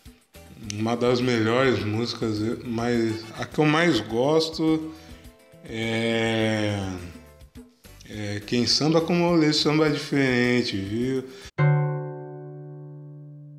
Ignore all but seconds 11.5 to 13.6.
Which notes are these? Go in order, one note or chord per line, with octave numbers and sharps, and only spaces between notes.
D3 F#4 C5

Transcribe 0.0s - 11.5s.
Uma das melhores músicas, mas a que eu mais gosto é, é Quem Samba com Molejo Samba é Diferente, viu?